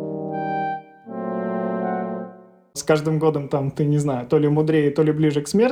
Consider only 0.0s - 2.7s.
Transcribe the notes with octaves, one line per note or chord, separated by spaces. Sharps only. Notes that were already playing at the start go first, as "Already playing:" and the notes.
Already playing: F#2 D#3 G3
G5
A#2 F#3 A3 C4
F#5